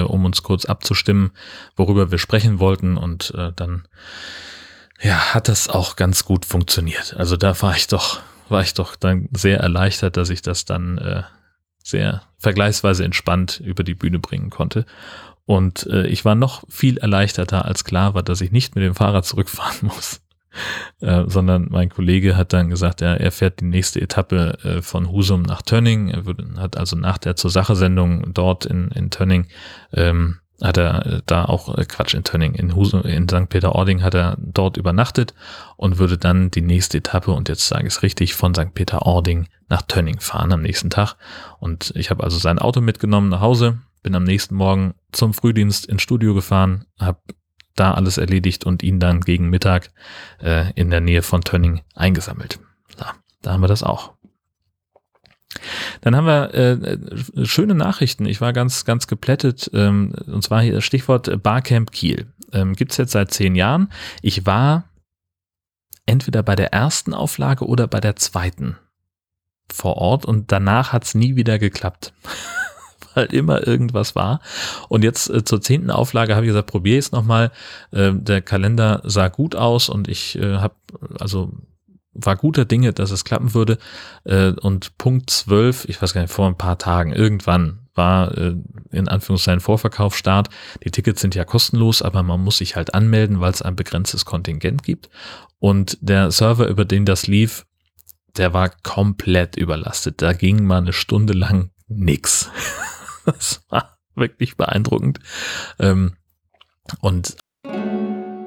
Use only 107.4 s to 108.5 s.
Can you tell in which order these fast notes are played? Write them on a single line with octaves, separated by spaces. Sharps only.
C#4 G#3 F#4 A3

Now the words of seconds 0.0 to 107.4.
um uns kurz abzustimmen, worüber wir sprechen wollten. Und äh, dann ja, hat das auch ganz gut funktioniert. Also da war ich doch, war ich doch dann sehr erleichtert, dass ich das dann äh, sehr vergleichsweise entspannt über die Bühne bringen konnte. Und äh, ich war noch viel erleichterter, als klar war, dass ich nicht mit dem Fahrrad zurückfahren muss. Äh, sondern mein Kollege hat dann gesagt, ja, er fährt die nächste Etappe äh, von Husum nach Tönning. Er würde, hat also nach der zur Sache Sendung dort in, in Tönning ähm, hat er äh, da auch äh, Quatsch in Tönning in Husum in St. Peter-Ording hat er dort übernachtet und würde dann die nächste Etappe und jetzt sage ich es richtig von St. Peter-Ording nach Tönning fahren am nächsten Tag und ich habe also sein Auto mitgenommen nach Hause bin am nächsten Morgen zum Frühdienst ins Studio gefahren habe da alles erledigt und ihn dann gegen Mittag äh, in der Nähe von Tönning eingesammelt. Da, da haben wir das auch. Dann haben wir äh, schöne Nachrichten. Ich war ganz, ganz geplättet. Ähm, und zwar hier das Stichwort Barcamp Kiel. Ähm, Gibt jetzt seit zehn Jahren. Ich war entweder bei der ersten Auflage oder bei der zweiten vor Ort und danach hat es nie wieder geklappt. weil immer irgendwas war. Und jetzt äh, zur zehnten Auflage habe ich gesagt, probiere es nochmal. Äh, der Kalender sah gut aus und ich äh, habe, also war guter Dinge, dass es klappen würde. Äh, und Punkt zwölf, ich weiß gar nicht, vor ein paar Tagen, irgendwann war äh, in Anführungszeichen Vorverkaufsstart. Die Tickets sind ja kostenlos, aber man muss sich halt anmelden, weil es ein begrenztes Kontingent gibt. Und der Server, über den das lief, der war komplett überlastet. Da ging mal eine Stunde lang nix. das war wirklich beeindruckend. Ähm, und